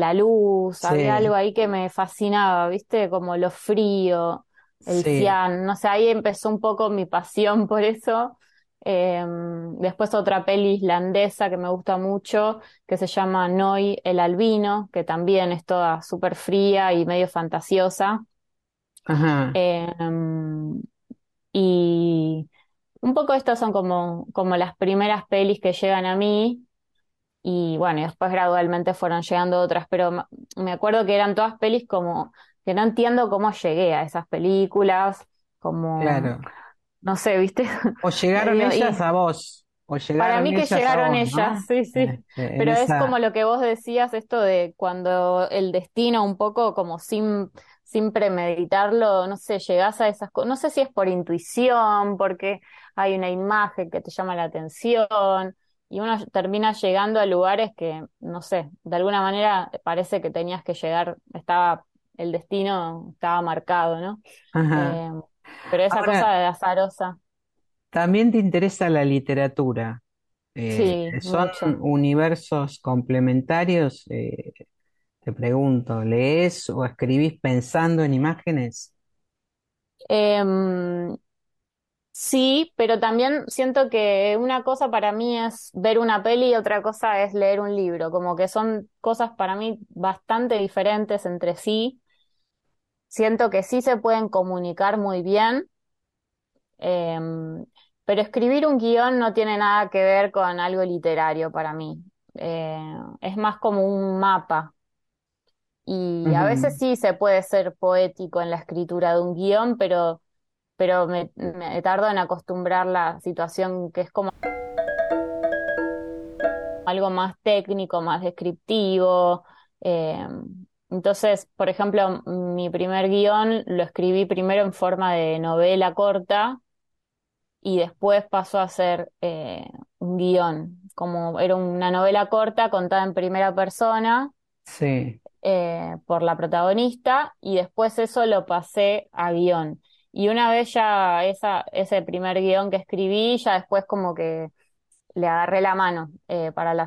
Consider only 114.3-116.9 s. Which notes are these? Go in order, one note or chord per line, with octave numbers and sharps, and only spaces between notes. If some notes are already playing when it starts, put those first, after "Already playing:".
D4 B4 F#5
E5
D5
E5
E4 B4 E5
E5
D5
D5
E4 B4
D5
D4 B4 E5